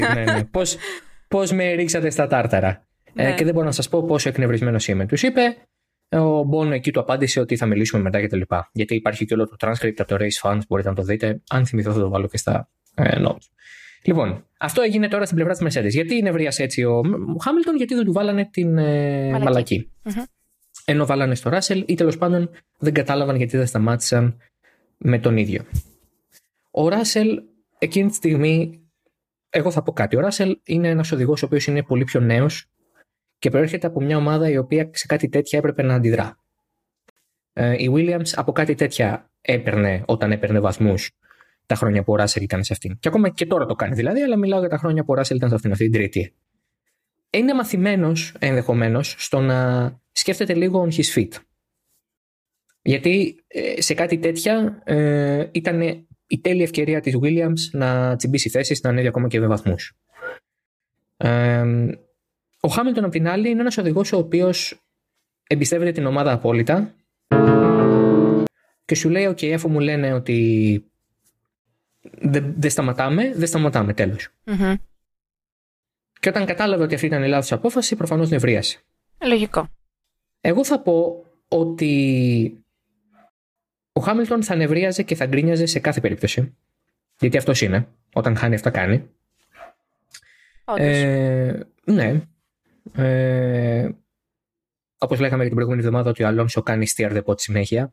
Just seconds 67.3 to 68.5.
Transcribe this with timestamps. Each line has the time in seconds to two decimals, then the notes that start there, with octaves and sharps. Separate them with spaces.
67.32 A2 C#3
67.47 C#3
67.63 E3
67.78 C3
67.94 C3
68.10 D#3
68.25 D#3